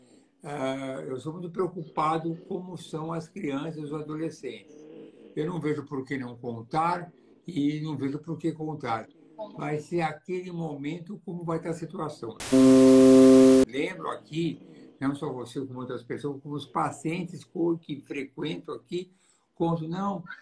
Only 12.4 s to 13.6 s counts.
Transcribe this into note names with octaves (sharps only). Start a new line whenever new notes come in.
C3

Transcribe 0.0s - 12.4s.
Uh, eu sou muito preocupado como são as crianças e os adolescentes. Eu não vejo por que não contar e não vejo por que contar. Vai ser aquele momento como vai estar a situação.